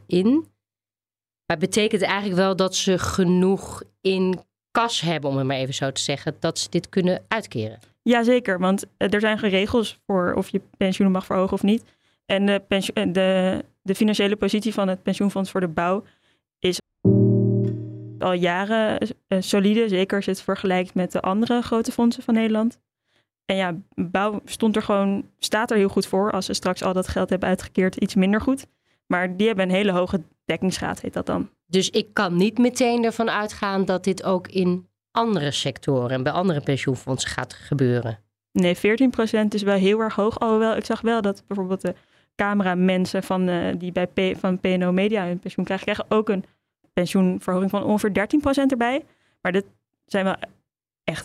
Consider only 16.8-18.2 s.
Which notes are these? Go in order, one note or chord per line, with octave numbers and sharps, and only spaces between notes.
A#2 G3 D#4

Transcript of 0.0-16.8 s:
in. Maar betekent eigenlijk wel dat ze genoeg in kas hebben, om het maar even zo te zeggen, dat ze dit kunnen uitkeren. Jazeker, want eh, er zijn regels voor of je pensioenen mag verhogen of niet. En de, eh, de, de financiële positie van het pensioenfonds voor de bouw is